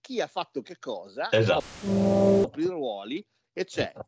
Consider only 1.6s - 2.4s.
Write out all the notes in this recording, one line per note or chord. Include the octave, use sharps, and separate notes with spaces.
F2 A2 G3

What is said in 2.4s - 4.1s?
scopri i ruoli e c'è Esatto.